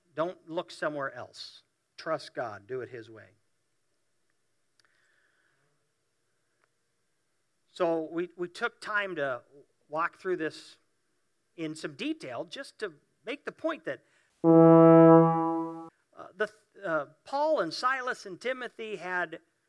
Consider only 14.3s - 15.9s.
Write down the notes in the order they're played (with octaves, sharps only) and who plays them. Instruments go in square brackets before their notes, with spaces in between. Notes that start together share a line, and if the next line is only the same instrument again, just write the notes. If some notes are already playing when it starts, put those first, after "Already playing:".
[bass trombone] E3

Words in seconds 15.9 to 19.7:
uh, the, uh, Paul and Silas and Timothy had